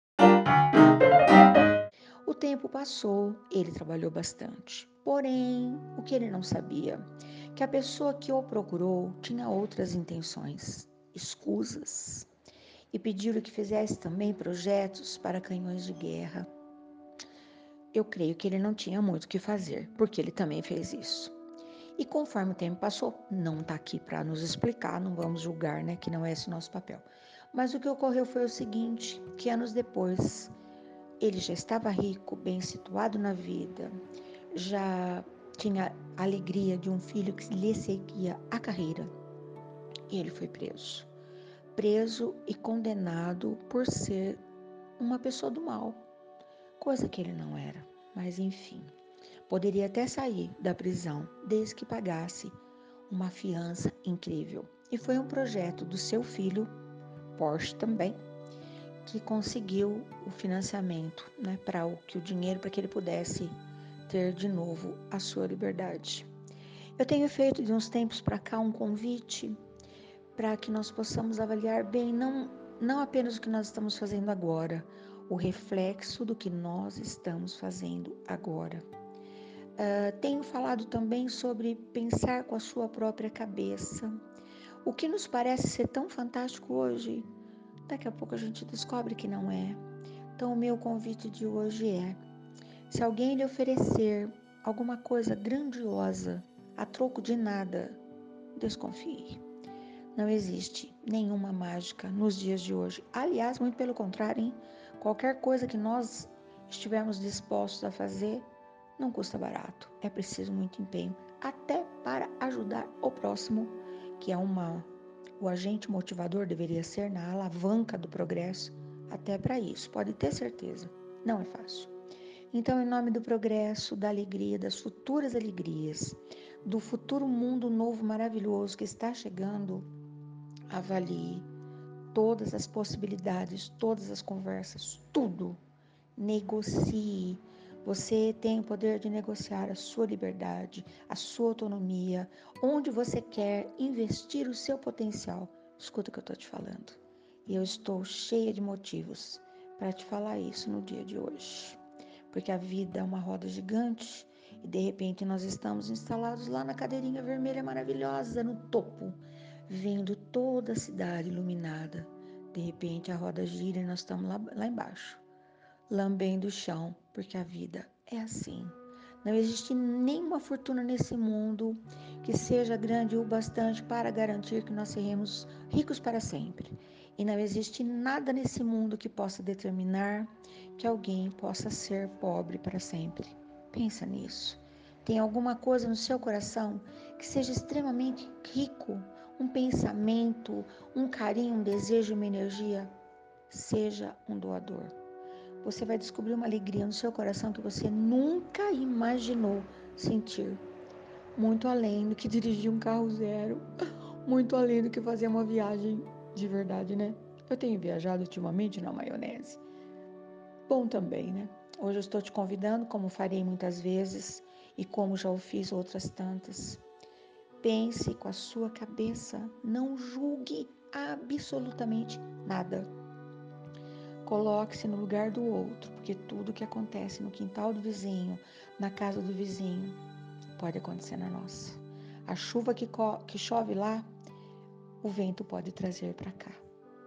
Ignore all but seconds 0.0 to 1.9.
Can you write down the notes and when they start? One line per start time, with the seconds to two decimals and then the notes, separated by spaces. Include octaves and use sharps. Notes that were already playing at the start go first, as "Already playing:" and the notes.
0.19 G3 D4 F4 A#4
0.46 D2
0.73 C3 D#3 G#3 D#4
1.00 D3 C5
1.11 F5
1.19 D#5
1.27 G3 C4 D#4 G4
1.37 F5
1.55 G#2 D#5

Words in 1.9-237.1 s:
O tempo passou, ele trabalhou bastante. Porém, o que ele não sabia, que a pessoa que o procurou tinha outras intenções, escusas, e pediram que fizesse também projetos para canhões de guerra. Eu creio que ele não tinha muito o que fazer, porque ele também fez isso. E conforme o tempo passou, não está aqui para nos explicar, não vamos julgar, né, que não é esse nosso papel. Mas o que ocorreu foi o seguinte, que anos depois, ele já estava rico, bem situado na vida, já tinha a alegria de um filho que lhe seguia a carreira. E ele foi preso. Preso e condenado por ser uma pessoa do mal, coisa que ele não era. Mas enfim, poderia até sair da prisão desde que pagasse uma fiança incrível. E foi um projeto do seu filho, Porsche também, que conseguiu o financiamento, né, para que o dinheiro para que ele pudesse ter de novo a sua liberdade. Eu tenho feito de uns tempos para cá um convite para que nós possamos avaliar bem não, não apenas o que nós estamos fazendo agora, o reflexo do que nós estamos fazendo agora. Uh, tenho falado também sobre pensar com a sua própria cabeça. O que nos parece ser tão fantástico hoje, daqui a pouco a gente descobre que não é. Então, o meu convite de hoje é se alguém lhe oferecer alguma coisa grandiosa a troco de nada, desconfie. Não existe nenhuma mágica nos dias de hoje. Aliás, muito pelo contrário, hein? qualquer coisa que nós estivermos dispostos a fazer não custa barato. É preciso muito empenho, até para ajudar o próximo, que é uma o agente motivador deveria ser na alavanca do progresso. Até para isso, pode ter certeza, não é fácil. Então, em nome do progresso, da alegria, das futuras alegrias, do futuro mundo novo maravilhoso que está chegando, avalie todas as possibilidades, todas as conversas, tudo. Negocie. Você tem o poder de negociar a sua liberdade, a sua autonomia, onde você quer investir o seu potencial. Escuta o que eu estou te falando. E eu estou cheia de motivos para te falar isso no dia de hoje porque a vida é uma roda gigante E de repente nós estamos instalados lá na cadeirinha vermelha maravilhosa, no topo, vendo toda a cidade iluminada. De repente a roda gira e nós estamos lá, lá embaixo, lambendo o chão, porque a vida é assim. Não existe nenhuma fortuna nesse mundo que seja grande o bastante para garantir que nós seremos ricos para sempre. E não existe nada nesse mundo que possa determinar que alguém possa ser pobre para sempre. Pensa nisso. Tem alguma coisa no seu coração que seja extremamente rico, um pensamento, um carinho, um desejo, uma energia? Seja um doador você vai descobrir uma alegria no seu coração que você nunca imaginou sentir. Muito além do que dirigir um carro zero, muito além do que fazer uma viagem de verdade, né? Eu tenho viajado ultimamente na maionese. Bom também, né? Hoje eu estou te convidando, como farei muitas vezes e como já o fiz outras tantas. Pense com a sua cabeça, não julgue absolutamente nada Coloque-se no lugar do outro, porque tudo que acontece no quintal do vizinho, na casa do vizinho, pode acontecer na nossa. A chuva que, que chove lá, o vento pode trazer para cá.